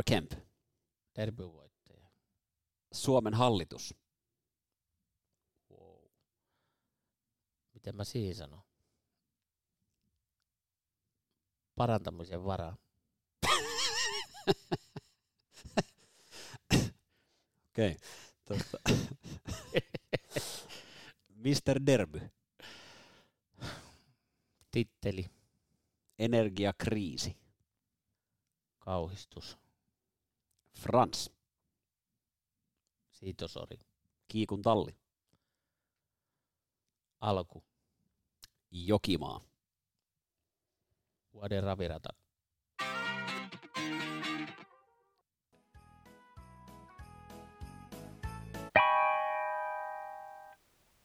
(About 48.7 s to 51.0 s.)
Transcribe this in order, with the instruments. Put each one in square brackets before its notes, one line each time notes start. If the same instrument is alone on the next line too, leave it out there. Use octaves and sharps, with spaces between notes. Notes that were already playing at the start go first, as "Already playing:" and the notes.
[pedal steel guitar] D#5 G5 G#5 B5 C#6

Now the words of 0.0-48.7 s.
Kemp. Derbyvoittaja. Suomen hallitus. Miten mä siihen sanon? Parantamisen varaa. Okei. Okay. Mr. Derby. Titteli. Energiakriisi. Kauhistus. Frans. Siitosori. Kiikun talli. Alku. Jokimaa. Vuoden ravirata.